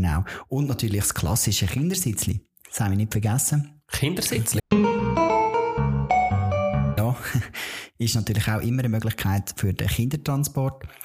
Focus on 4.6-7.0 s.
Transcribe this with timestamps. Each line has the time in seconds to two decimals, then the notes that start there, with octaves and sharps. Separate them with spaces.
4.72 G#3
4.84 A#4
4.99 B1
5.17 E4
5.30 A4
5.54 A#4
5.78 C#2
6.11 F#5
6.31 G2
6.52 D5
6.74 C#2